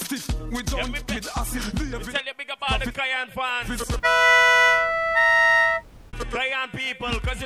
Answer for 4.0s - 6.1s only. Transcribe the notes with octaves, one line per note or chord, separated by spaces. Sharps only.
B4 E5
A#5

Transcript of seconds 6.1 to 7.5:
Cayenne people, because you